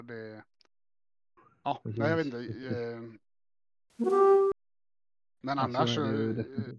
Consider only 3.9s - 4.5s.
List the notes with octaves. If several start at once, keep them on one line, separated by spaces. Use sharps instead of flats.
A#3
F#4
G4